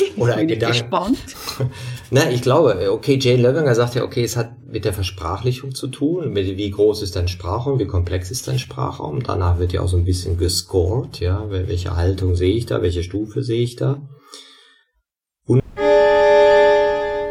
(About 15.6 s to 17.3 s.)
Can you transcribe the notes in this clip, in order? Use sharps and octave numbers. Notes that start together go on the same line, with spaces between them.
D4 G#4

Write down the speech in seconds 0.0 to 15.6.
Oder ein bin Gedanke. gespannt. Na, ich glaube, okay, Jane Levinger sagt ja, okay, es hat mit der Versprachlichung zu tun, mit wie groß ist dein Sprachraum, wie komplex ist dein Sprachraum. Danach wird ja auch so ein bisschen gescored, ja, welche Haltung sehe ich da, welche Stufe sehe ich da. Und